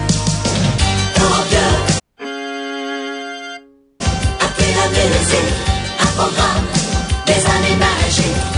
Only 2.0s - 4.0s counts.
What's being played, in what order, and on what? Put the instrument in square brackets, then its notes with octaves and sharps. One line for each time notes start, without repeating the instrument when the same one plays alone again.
[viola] C#4 G#4 [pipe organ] F5 G6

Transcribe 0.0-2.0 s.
Europe 2,